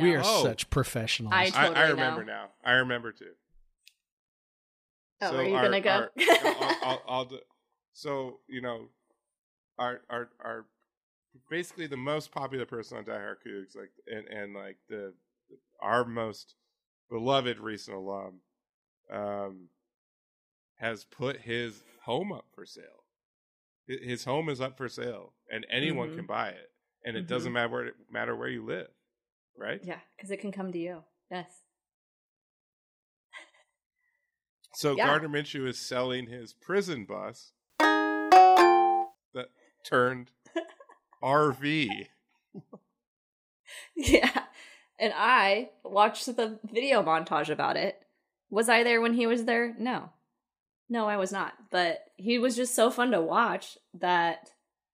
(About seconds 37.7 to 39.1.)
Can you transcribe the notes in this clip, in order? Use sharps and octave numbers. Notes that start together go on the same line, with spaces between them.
D#4 G#4
F#3 F#4
A3 F4 G5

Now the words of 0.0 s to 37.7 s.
we are Oh. such professionals. I- I, totally I remember know. now. I remember too. Oh, So are you our- gonna go? our- I'll, I'll, I'll do, so you know, our our our basically the most popular person on Die Hard Cougs, like and and like the our most beloved recent alum, um, has put his home up for sale. His home is up for sale, and anyone Mhm. can buy it, and it Mhm. doesn't matter where matter where you live, right? yeah, because it can come to you. Yes. So Yeah. Gardner Minshew is selling his prison bus